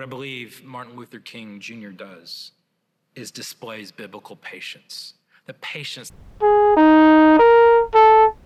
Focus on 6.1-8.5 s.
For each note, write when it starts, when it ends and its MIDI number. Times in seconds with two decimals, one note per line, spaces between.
6.42 6.72 68
6.77 7.34 63
7.39 7.82 70
7.94 8.25 69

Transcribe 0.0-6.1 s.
I believe Martin Luther King Jr. does is displays biblical patience. The patience